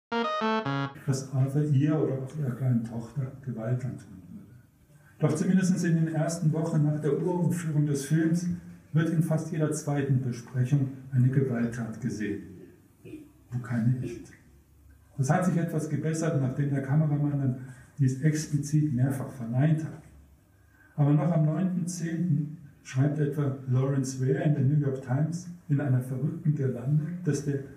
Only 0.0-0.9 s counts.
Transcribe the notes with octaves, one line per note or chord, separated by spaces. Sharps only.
A#3
D#5
A3
C#3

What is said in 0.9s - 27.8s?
dass Arthur ihr oder auch ihrer kleinen Tochter Gewalt antun würde. Doch zumindest in den ersten Wochen nach der Uraufführung des Films wird in fast jeder zweiten Besprechung eine Gewalttat gesehen, wo keine ist. Das hat sich etwas gebessert, nachdem der Kameramann dies explizit mehrfach verneint hat. Aber noch am 9.10. schreibt etwa Lawrence Ware in der New York Times in einer verrückten Girlande, dass der